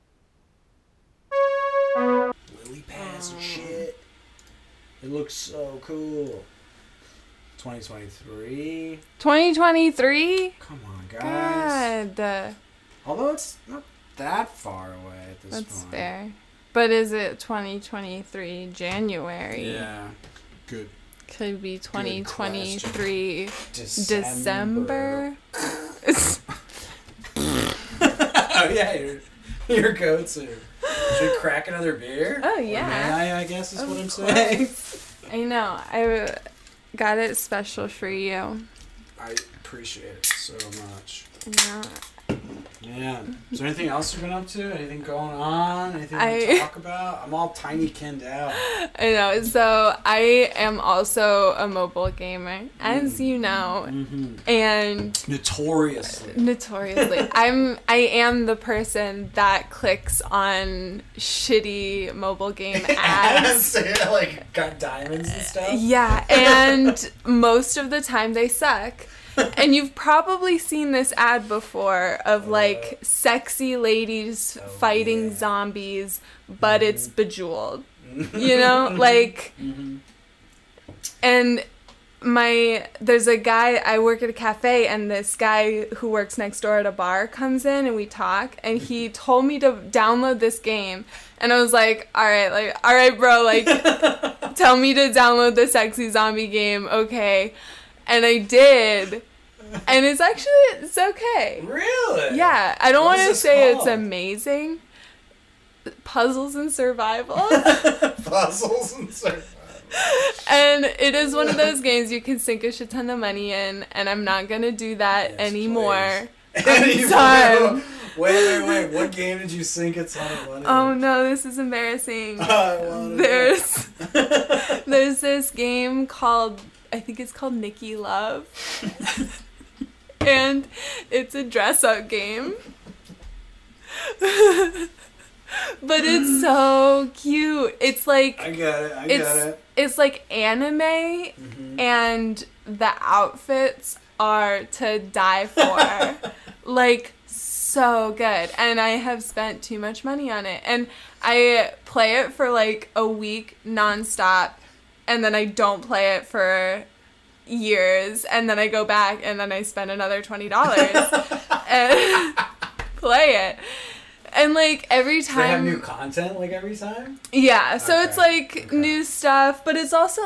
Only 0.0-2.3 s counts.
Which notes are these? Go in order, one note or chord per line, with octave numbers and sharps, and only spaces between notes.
C#5
B3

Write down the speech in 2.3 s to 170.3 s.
lily pads and shit. It looks so cool. 2023. 2023? Come on, guys. God. Although it's not that far away at this That's point. fair. But is it 2023 January? Yeah. Good. Could be 2023 December. December. oh yeah, your, your go-to. Should we crack another beer? Oh, Or yeah. may I? I guess is Of what I'm course. saying. I know. I got it special for you. I appreciate it so much. Yeah. Man, is there anything else you've been up to? Anything going on? Anything I- to talk about? I'm all tiny kinned out. I know. So I am also a mobile gamer, as Mm. you know, hmm and Notoriously. notoriously, I'm I am the person that clicks on shitty mobile game ads. like got diamonds and stuff. Yeah, and most of the time they suck. And you've probably seen this ad before of like sexy ladies Oh, fighting yeah. zombies, but Mhm. it's bejeweled. You know, like hmm and my there's a guy I work at a cafe and this guy who works next door at a bar comes in and we talk and he told me to download this game and I was like, "All right, like all right, bro, like tell me to download the sexy zombie game, okay?" And I did. And it's actually it's okay. Really? Yeah, I don't want to say it's amazing. Puzzles and survival. Puzzles and survival. and it is one of those games you can sink a shit ton of money in, and I'm not gonna do that Yes, anymore. Anytime. Wait, wait, wait. What game did you sink a ton of money? Oh no, this is embarrassing. I There's there's this game called I think it's called Nikki Love. and it's a dress up game. but it's so cute. It's like I got it. I it's got it. it's like anime Mhm. and the outfits are to die for. like so good. And I have spent too much money on it. And I play it for like a week nonstop and then I don't play it for years and then I go back and then I spend another $20 and play it. And like every time they have new content like every time? yeah, so it's like okay. new stuff, but it's also